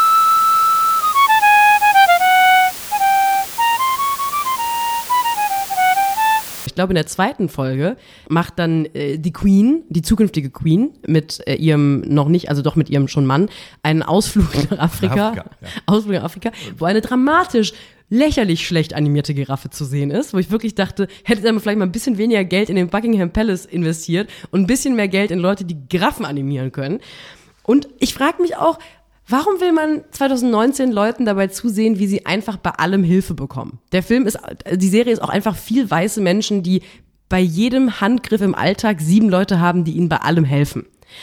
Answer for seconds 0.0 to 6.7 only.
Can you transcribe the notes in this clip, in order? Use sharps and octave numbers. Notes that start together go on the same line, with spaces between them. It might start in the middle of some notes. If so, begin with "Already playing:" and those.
Already playing: E6
D#6
C#6
A5
G#5
G#5
G5
F5
F#5
G#5
G5
A#5
C6
C#6
C#6
D6
C6
A#5
B5
A#5
G#5
G5
G5
F#5
G5
A5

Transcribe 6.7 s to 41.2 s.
Ich glaube, in der zweiten Folge macht dann äh, die Queen, die zukünftige Queen, mit äh, ihrem noch nicht, also doch mit ihrem schon Mann, einen Ausflug nach Afrika, Afrika, ja. Ausflug nach Afrika, wo eine dramatisch lächerlich schlecht animierte Giraffe zu sehen ist, wo ich wirklich dachte, hätte er vielleicht mal ein bisschen weniger Geld in den Buckingham Palace investiert und ein bisschen mehr Geld in Leute, die Giraffen animieren können. Und ich frage mich auch, warum will man 2019 Leuten dabei zusehen, wie sie einfach bei allem Hilfe bekommen? Der Film ist, die Serie ist auch einfach viel weiße Menschen, die bei jedem Handgriff im Alltag sieben Leute haben, die ihnen bei allem helfen.